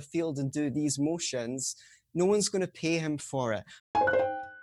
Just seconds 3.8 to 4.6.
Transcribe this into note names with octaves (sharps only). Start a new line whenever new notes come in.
G#5
C5
F#6
C5
G5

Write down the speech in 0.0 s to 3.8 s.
a field and do these motions, no one's going to pay him for it.